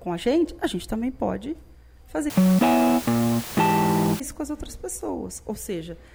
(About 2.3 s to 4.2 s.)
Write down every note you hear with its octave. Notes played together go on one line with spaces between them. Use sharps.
F#3
B3 E4 C#5 E5 F#5 G#5
A#2
G#2 E3 G4 A5